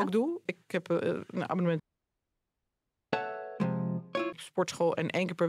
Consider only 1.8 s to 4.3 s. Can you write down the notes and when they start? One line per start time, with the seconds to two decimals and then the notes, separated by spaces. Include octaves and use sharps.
3.13 A4 B4 C#5 E5 F#5 A5
3.60 C3 F3 G#3
4.15 E4 F4 C#5